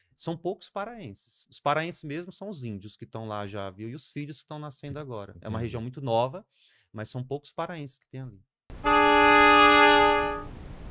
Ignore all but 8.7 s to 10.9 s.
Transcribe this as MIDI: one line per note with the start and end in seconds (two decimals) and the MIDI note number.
8.85 10.47 62
8.85 10.47 68